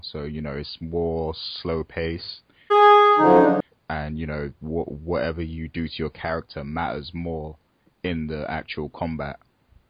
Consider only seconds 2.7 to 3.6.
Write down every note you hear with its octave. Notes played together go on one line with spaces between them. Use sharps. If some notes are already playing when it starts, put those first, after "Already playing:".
Already playing: G#4
F#2 D3 F3 D#4
D4